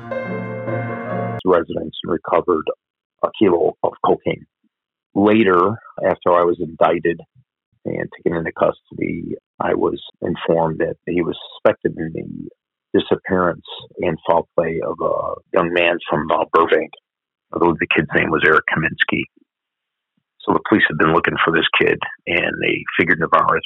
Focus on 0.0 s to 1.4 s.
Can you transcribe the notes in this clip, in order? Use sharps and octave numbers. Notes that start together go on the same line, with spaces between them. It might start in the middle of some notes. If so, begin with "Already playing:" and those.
Already playing: A#2
C5
F#3 A3
A#2 C5
A#4 C#5
D#5
F#3 A3 C#5 F5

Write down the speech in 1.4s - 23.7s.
residence and recovered a kilo of cocaine. Later, after I was indicted and taken into custody, I was informed that he was suspected in the disappearance and foul play of a young man from uh, Burbank. I believe the kid's name was Eric Kaminsky. So the police had been looking for this kid, and they figured Navarez